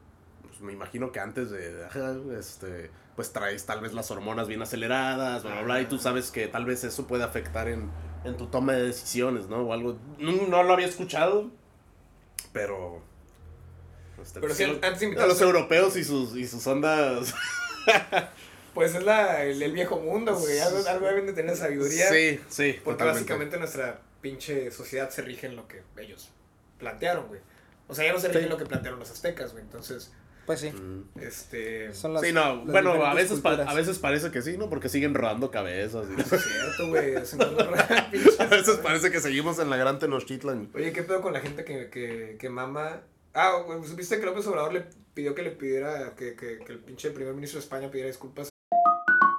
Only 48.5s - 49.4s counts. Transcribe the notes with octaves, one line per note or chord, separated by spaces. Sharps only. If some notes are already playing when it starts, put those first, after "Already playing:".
F5
D#6
F#6
C#6